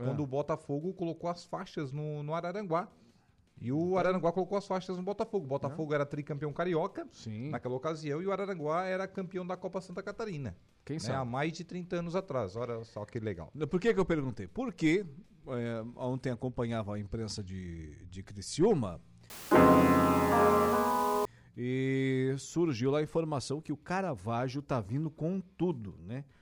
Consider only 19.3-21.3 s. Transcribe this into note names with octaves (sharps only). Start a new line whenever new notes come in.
F2 C#3 F#3 G#3 B3 D#4
A#3
G#3
A#3
G#3 B3